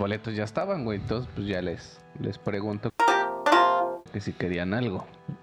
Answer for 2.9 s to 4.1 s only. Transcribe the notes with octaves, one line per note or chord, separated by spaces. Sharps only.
A#4
C3 F3 A#3 G4
D4
C3 F3 A#3 F4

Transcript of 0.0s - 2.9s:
boletos ya estaban, güey. Entonces, pues ya les, les pregunto